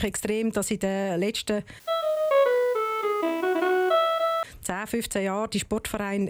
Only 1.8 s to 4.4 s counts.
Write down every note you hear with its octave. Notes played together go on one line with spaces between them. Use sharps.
E5
D#5
D#5
C#5
B4
A4
G#4
E4
F#4
E4
F#4
E5
E5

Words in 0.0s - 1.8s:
extrem, dass in den letzten